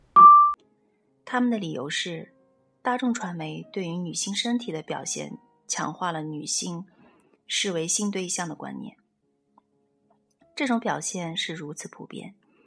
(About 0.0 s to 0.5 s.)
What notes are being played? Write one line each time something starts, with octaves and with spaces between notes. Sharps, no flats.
D6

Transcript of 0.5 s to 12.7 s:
他们的理由是，大众传媒对于女性身体的表现，强化了女性视为性对象的观念。这种表现是如此普遍。